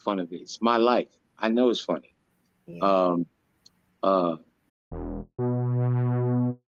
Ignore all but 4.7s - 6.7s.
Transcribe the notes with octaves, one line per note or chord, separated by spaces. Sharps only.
E1
B2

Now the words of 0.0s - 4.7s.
fun of it. It's my life. I know it's funny Yeah. um, uh,